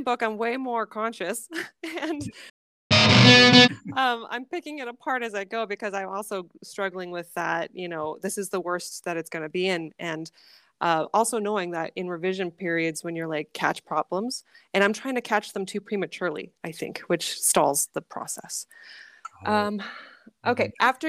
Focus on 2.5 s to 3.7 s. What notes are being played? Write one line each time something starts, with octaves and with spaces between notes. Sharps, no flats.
A2 D#5
B2 G3
B3
B3